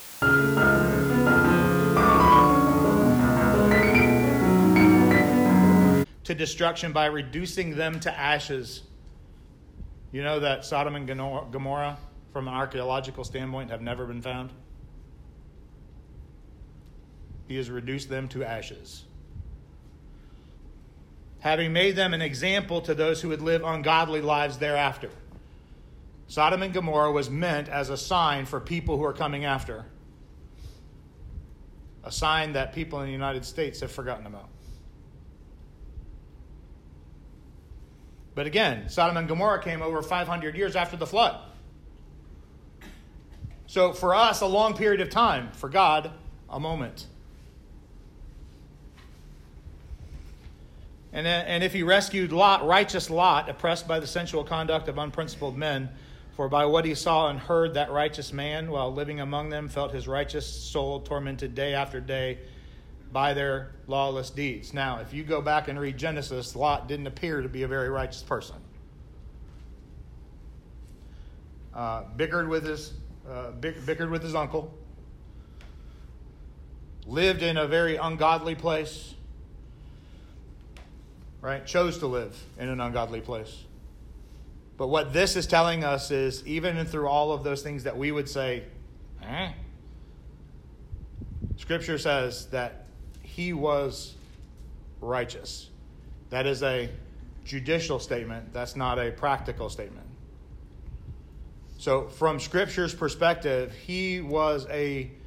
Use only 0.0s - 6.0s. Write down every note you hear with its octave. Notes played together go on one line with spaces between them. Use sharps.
C#3 F6
A3
C#2 F6
F3
C#3
B3
F2 F6
F3
C#3
A3
C#2 D6
C#6
F3
B5
D3 C#6
C#4
F2
G#3
B2
C#2
C#2
G#3
A3 B6
C#7
B2
D7
B2
C#4
F#3
G#2
G#2 C#7
B3
D3 B6
B3
F#2
G#3
C#3